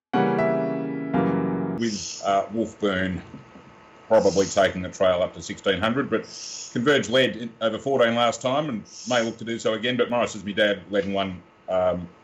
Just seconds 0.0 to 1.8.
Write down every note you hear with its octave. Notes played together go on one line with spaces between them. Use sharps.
C#3 E3 G3 A#3 C#4 F#5
E5
F#2 C#3 E3 G3 A#3 F5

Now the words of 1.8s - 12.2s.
with uh, Wolfburn probably taking the trail up to 1600. But Converge led over 14 last time and may look to do so again. But Morris's my dad led and won um,